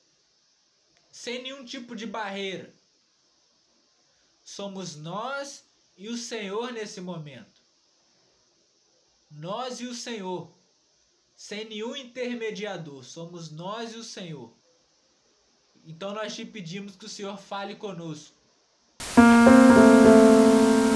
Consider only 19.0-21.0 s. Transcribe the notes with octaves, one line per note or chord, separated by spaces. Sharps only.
A#3
C4
A#3
A3
A3